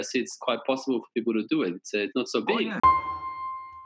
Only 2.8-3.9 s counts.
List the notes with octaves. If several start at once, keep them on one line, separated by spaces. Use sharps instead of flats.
C6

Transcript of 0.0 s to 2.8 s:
I say it's quite possible for people to do it. It's, uh, it's not so oh, big, oh, yeah.